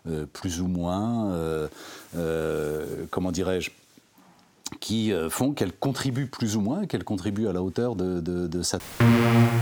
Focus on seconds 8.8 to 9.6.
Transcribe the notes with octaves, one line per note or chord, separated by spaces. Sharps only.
A#2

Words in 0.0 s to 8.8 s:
plus ou moins, comment dirais-je, qui euh, font qu'elle contribue plus ou moins, qu'elle contribue à la hauteur de, sa